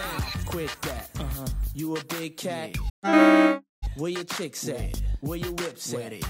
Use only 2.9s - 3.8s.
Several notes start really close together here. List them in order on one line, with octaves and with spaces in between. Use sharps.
G3 E4 D#4 C#4